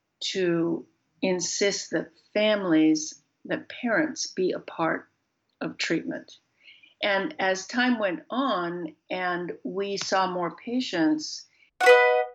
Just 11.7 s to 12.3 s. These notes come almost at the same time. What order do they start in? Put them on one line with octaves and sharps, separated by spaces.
F#5 F#4 B4 D#5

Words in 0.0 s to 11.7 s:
to insist that families, that parents be a part of treatment. And as time went on and we saw more patients